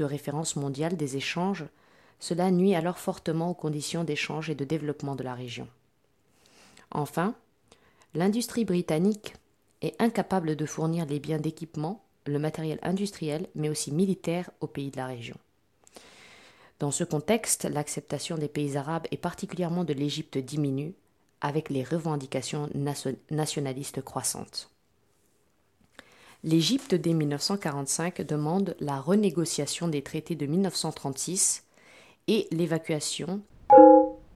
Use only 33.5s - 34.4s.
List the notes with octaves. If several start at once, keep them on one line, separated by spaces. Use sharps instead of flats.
D#4 B4 C5 G#5